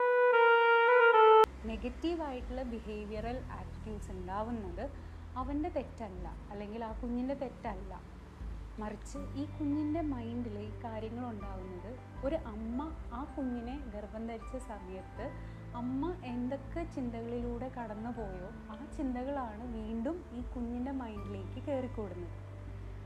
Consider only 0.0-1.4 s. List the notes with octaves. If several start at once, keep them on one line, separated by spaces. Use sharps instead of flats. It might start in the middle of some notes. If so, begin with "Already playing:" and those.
Already playing: B4
A#4
B4
A#4
A4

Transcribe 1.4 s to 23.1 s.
നെഗറ്റീവായിട്ടുള്ള ബിഹേവിയറൽ ആറ്റിറ്റ്യൂഡ്സ് ഉണ്ടാവുന്നത് അവന്റെ തെറ്റല്ല. അല്ലെങ്കിൽ ആ കുഞ്ഞിന്റെ തെറ്റല്ല. മറിച്ച് ഈ കുഞ്ഞിന്റെ മൈൻഡിൽ ഈ കാര്യങ്ങൾ ഉണ്ടാവുന്നത് ഒരു അമ്മ ആ കുഞ്ഞിനെ ഗർഭം ധരിച്ച സമയത്ത് അമ്മ എന്തൊക്കെ ചിന്തകളിലൂടെ കടന്നു പോയോ ആ ചിന്തകളാണ് വീണ്ടും ഈ കുഞ്ഞിന്റെ മൈൻഡിലേക്ക് കയറിക്കൂടുന്നത്.